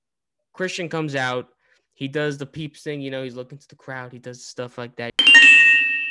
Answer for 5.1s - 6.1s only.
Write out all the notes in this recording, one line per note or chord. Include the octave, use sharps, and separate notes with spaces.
G7
F7
A#6
E7